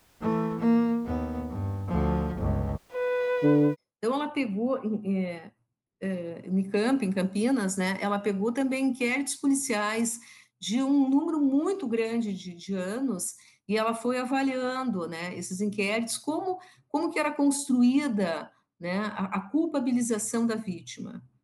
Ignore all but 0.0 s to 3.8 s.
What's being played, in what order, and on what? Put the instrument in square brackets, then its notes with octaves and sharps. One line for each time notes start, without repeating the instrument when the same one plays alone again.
[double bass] E3 A3
A#3
D#2 B3
G2
D2 F3
G1 C#2
[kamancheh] B4
[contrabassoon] D3